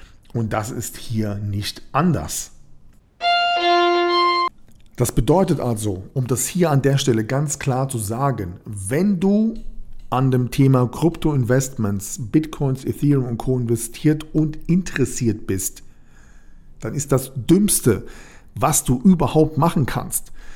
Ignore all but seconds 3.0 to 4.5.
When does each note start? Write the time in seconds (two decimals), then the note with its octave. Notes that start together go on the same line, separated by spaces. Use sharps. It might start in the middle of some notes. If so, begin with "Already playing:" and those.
3.21 F5
3.58 F4
4.09 C6